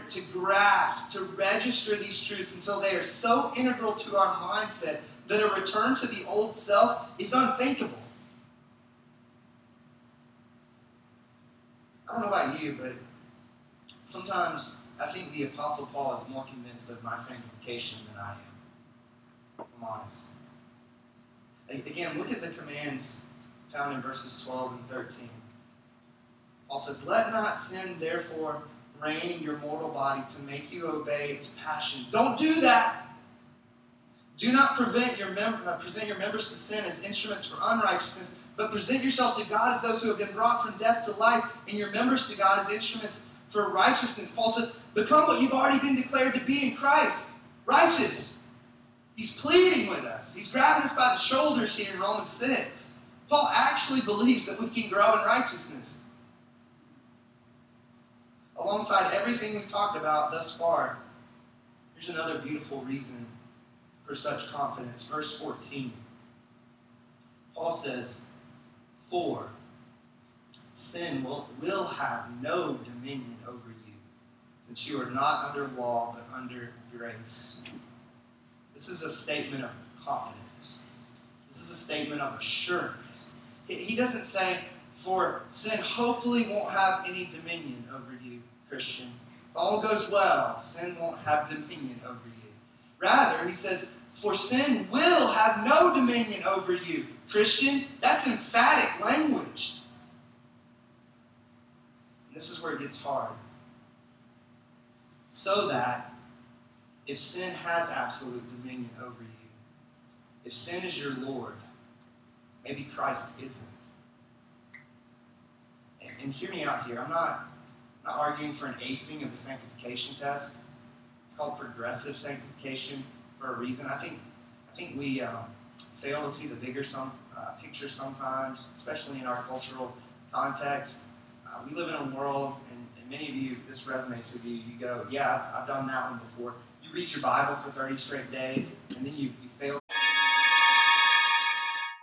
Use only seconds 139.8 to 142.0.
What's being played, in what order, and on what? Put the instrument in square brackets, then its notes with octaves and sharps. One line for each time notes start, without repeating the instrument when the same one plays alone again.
[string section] A#5 C#6 D#6 G#6 A6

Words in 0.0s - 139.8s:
to grasp, to register these truths until they are so integral to our mindset that a return to the old self is unthinkable. I don't know about you, but sometimes I think the Apostle Paul is more convinced of my sanctification than I am. I'm honest. Again, look at the commands found in verses 12 and 13. Paul says, Let not sin, therefore, reign in your mortal body to make you obey its passions. Don't do that. Do not prevent your mem- uh, present your members to sin as instruments for unrighteousness, but present yourselves to God as those who have been brought from death to life, and your members to God as instruments for righteousness. Paul says, Become what you've already been declared to be in Christ righteous. He's pleading with us. He's grabbing us by the shoulders here in Romans 6. Paul actually believes that we can grow in righteousness. Alongside everything we've talked about thus far, here's another beautiful reason for such confidence. Verse 14. Paul says, For sin will, will have no dominion over you, since you are not under law, but under grace. This is a statement of confidence. This is a statement of assurance. He doesn't say, for sin hopefully won't have any dominion over you, Christian. If all goes well, sin won't have dominion over you. Rather, he says, for sin will have no dominion over you, Christian. That's emphatic language. This is where it gets hard. So that if sin has absolute dominion over you, if sin is your Lord, maybe Christ isn't. And, and hear me out here. I'm not, not arguing for an acing of the sanctification test. It's called progressive sanctification for a reason. I think, I think we um, fail to see the bigger some, uh, picture sometimes, especially in our cultural context. Uh, we live in a world, and, and, many of you, this resonates with you. You go, yeah, I've, done that one before you read your Bible for 30 straight days, and then you, you fail